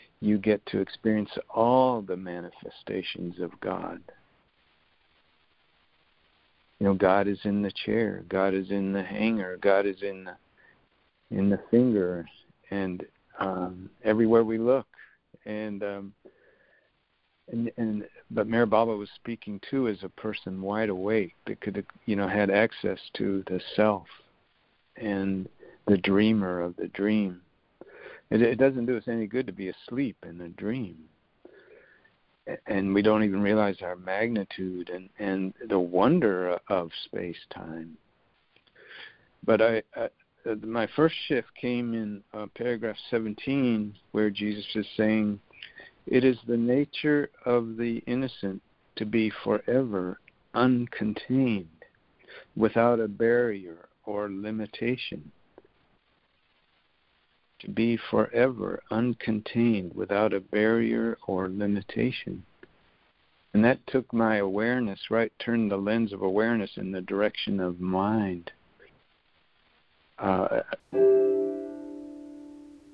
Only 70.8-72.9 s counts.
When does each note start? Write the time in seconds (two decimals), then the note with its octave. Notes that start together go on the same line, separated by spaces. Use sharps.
70.92 D4 E4 G4 C5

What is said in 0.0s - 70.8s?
you get to experience all the manifestations of God. You know, God is in the chair, God is in the hanger, God is in the in the finger, and um, everywhere we look. And um, and and but Meher Baba was speaking too as a person wide awake that could you know had access to the self and the dreamer of the dream it, it doesn't do us any good to be asleep in a dream. And we don't even realize our magnitude and, and the wonder of space time. But I, I my first shift came in uh, paragraph 17, where Jesus is saying, It is the nature of the innocent to be forever uncontained, without a barrier or limitation to be forever uncontained without a barrier or limitation. And that took my awareness, right, turned the lens of awareness in the direction of mind. Uh,